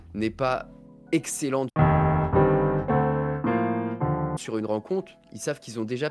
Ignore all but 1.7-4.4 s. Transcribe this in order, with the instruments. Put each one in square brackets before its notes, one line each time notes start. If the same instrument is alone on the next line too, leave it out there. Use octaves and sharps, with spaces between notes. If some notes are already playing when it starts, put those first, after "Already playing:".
[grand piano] F1 D#2 D#3
G1 G2 D#3 G3 C4
D2 D3 A3 C4
A2 F3 A#3 F4 C5
D#2 D3 F3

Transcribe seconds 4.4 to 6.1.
sur une rencontre, ils savent qu'ils ont déjà